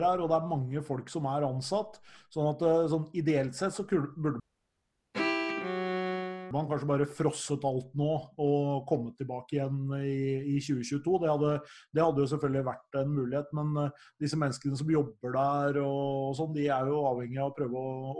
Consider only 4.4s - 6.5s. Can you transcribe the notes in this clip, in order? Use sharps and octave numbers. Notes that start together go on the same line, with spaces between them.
E4 G4
F#3